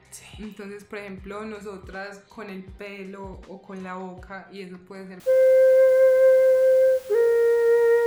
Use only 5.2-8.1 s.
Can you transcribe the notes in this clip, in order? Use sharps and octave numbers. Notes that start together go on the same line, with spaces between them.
C5
G#4
A#4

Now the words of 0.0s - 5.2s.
Entonces, por ejemplo, nosotras con el pelo o con la boca, y eso puede ser